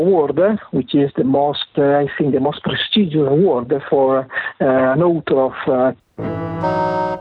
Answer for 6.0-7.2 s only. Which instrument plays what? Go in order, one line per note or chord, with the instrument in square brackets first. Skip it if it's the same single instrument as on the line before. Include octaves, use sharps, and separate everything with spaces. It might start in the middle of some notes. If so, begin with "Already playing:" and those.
[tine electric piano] A1 [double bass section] G2 E3
[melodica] F#3 D#4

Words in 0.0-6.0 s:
Award, which is the most, uh, I think, the most prestigious award for uh, an author of uh,